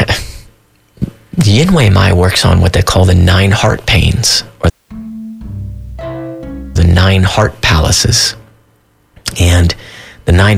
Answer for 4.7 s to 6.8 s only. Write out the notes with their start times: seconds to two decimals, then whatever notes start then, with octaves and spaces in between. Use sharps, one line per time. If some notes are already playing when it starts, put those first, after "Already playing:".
4.90 A3
5.41 B1 G2
5.99 C3 E4 C5 E5
6.43 C2 C#4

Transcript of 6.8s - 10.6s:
the nine heart palaces. And the nine